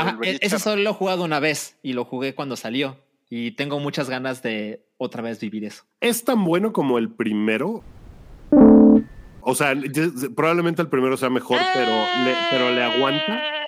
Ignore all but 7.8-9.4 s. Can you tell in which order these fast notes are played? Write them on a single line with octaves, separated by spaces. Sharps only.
D4 C4 A3